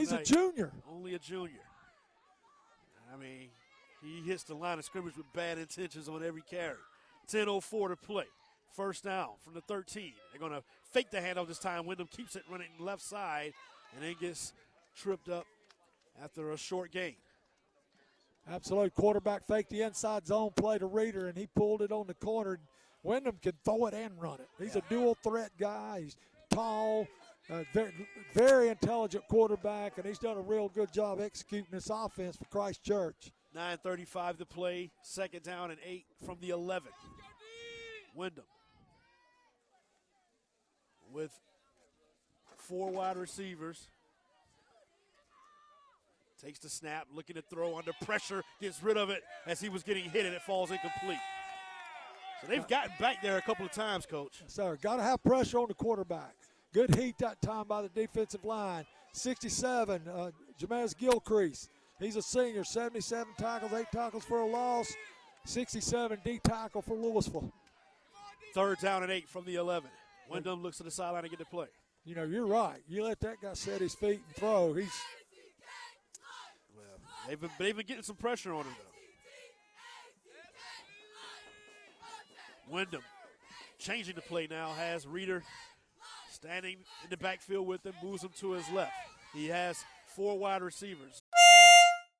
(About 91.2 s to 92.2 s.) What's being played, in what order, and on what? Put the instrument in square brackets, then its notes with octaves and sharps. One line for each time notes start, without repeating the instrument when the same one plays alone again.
[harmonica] F5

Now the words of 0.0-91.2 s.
he's a junior. Only a junior. I mean, he hits the line of scrimmage with bad intentions on every carry. 10:04 to play. First down from the 13. They're going to fake the handoff this time. Wyndham keeps it running left side, and then gets tripped up after a short gain. Absolute quarterback faked the inside zone play to Reeder, and he pulled it on the corner. Wyndham can throw it and run it. He's a dual threat guy. He's tall, uh, very, very intelligent quarterback, and he's done a real good job executing this offense for Christ Church. 9.35 to play, second down and eight from the 11. Wyndham with four wide receivers. Takes the snap, looking to throw under pressure, gets rid of it as he was getting hit, and it falls incomplete. So they've gotten back there a couple of times, coach. Sir, got to have pressure on the quarterback. Good heat that time by the defensive line. 67, uh, Jamez Gilcrease. He's a senior, 77 tackles, eight tackles for a loss, 67 D tackle for Lewisville. Third down and eight from the 11. Wyndham looks to the sideline to get the play. You know, you're right. You let that guy set his feet and throw. He's well, they've been, they've been getting some pressure on him though. Wyndham changing the play now has Reeder standing in the backfield with him, moves him to his left. He has four wide receivers.